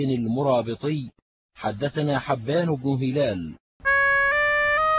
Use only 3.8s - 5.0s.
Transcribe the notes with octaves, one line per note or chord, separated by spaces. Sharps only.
C#5
D5
D#5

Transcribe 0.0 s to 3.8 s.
المرابطي حدثنا حبان بن هلال